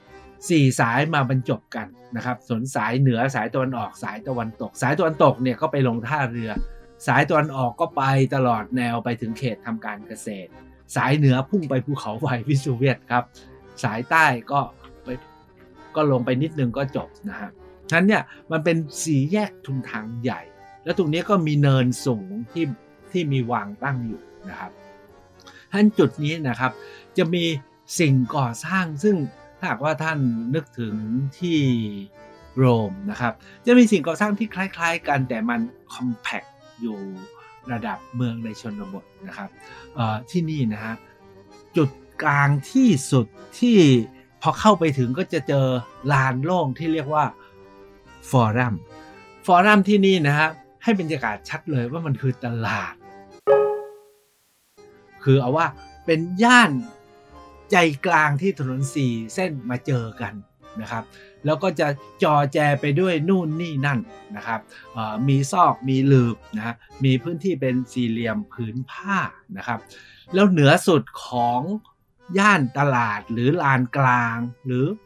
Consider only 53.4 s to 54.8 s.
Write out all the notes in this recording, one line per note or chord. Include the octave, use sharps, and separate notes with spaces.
G#4 C#5 G#5